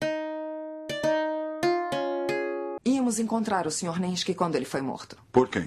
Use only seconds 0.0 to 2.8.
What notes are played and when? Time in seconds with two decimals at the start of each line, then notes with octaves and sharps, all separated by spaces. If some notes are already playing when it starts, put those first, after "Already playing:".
0.02 D#4
0.89 D5
1.03 D#4
1.63 F4
1.92 C#4
2.29 G#4